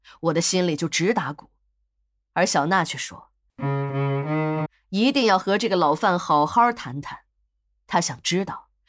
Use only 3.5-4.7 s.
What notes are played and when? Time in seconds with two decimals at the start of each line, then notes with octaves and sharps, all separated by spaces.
3.59 C#3
3.93 C#3
4.26 D#3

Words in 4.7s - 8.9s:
一定要和这个老范好好谈谈。她想知道，